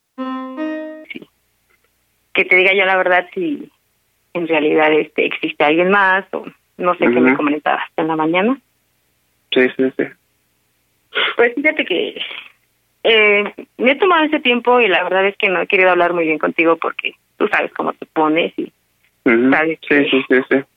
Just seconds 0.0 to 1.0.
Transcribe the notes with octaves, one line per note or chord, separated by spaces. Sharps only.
C4
D#4